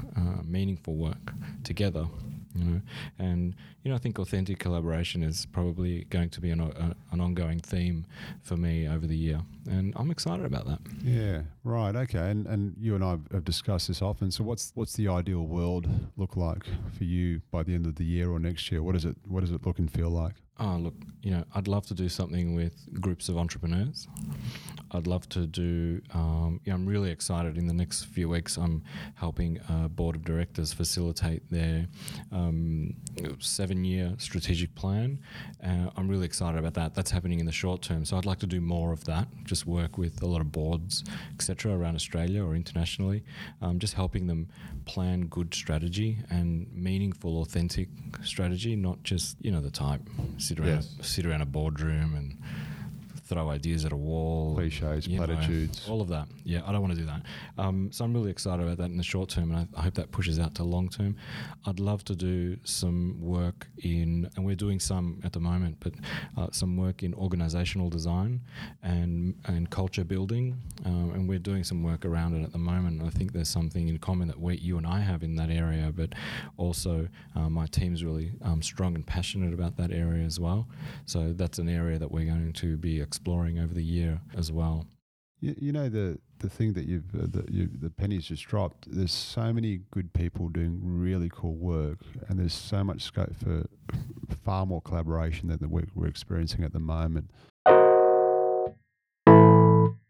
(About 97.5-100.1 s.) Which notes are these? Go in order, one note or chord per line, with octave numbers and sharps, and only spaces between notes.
F#4 A#4 C5 D#5 F#5
A2 E3 A4 B5